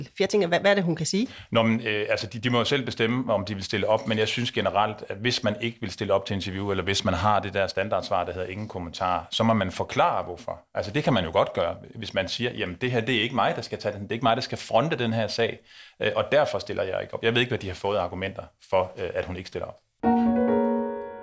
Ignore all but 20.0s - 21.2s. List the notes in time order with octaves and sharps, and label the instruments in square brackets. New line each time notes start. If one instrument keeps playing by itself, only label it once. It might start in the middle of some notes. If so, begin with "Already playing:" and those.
[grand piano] A#3 [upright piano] F#4 A#4
[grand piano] A#3 [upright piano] C#5
[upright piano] B4
[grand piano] G#4 [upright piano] A#4 C#5